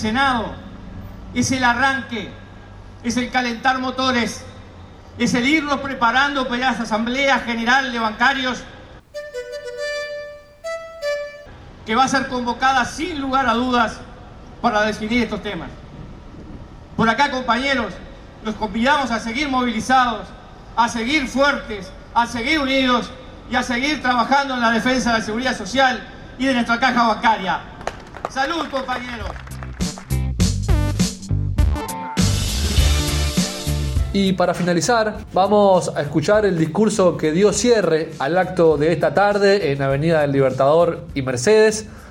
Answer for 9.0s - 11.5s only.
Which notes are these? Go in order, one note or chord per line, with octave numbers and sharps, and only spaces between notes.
D5
B4
D5
B4
D5
E5
D5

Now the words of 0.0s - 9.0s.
Senado es el arranque, es el calentar motores, es el irnos preparando para esa Asamblea General de Bancarios